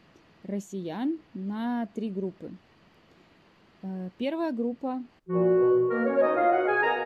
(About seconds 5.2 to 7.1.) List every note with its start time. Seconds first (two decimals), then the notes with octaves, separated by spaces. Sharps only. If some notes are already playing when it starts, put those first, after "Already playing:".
5.29 A#2 F3 F#4
5.59 B2
5.90 B2 A#3 A#4
6.06 C#4 C#5
6.17 C#5
6.21 B2 D#4 D#5
6.36 F4 F5
6.52 B2 F#4 F#5
6.67 G#4 G#5
6.83 B2 A#4 A#5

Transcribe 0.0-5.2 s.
россиян на три группы. Э, первая группа